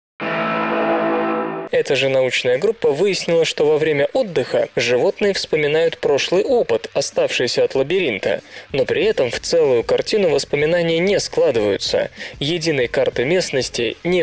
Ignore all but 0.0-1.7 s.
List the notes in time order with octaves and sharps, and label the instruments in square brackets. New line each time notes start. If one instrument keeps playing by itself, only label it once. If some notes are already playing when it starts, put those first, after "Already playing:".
[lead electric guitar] A2 E3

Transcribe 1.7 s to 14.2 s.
эта же научная группа выяснила, что во время отдыха животные вспоминают прошлый опыт, оставшийся от лабиринта, но при этом в целую картину воспоминания не складываются, единой карты местности не